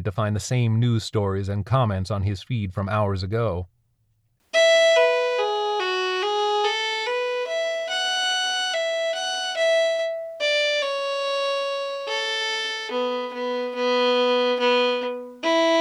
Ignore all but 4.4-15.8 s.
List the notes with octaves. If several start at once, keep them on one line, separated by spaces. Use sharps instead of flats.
E5
B4
G#4
F#4
G#4
A4
B4
E5
F#5
E5
F#5
E5
D5
C#5
A4
B3
B3
B3
B3
E4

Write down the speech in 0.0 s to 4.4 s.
to find the same news stories and comments on his feed from hours ago.